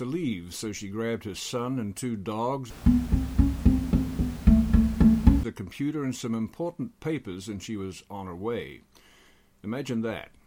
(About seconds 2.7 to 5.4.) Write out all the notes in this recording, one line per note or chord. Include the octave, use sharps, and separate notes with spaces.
B3
C4
C#4
C4
C4
B3
A3
A3
A3
C#4